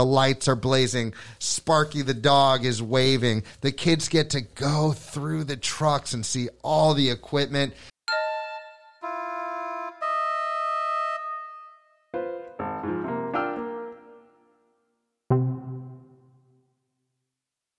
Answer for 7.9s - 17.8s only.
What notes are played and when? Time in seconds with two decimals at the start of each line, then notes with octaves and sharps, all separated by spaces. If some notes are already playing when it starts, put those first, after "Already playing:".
8.08 D#5 A5 F6
9.02 E4 F4
10.01 D#5 E5
12.14 F4 B4 C5
12.59 G#1
12.83 G#2 F3
13.04 C3 A#3
13.33 D4 F4 A#4 G5 E6 F6
13.57 A#3
15.30 C3 C4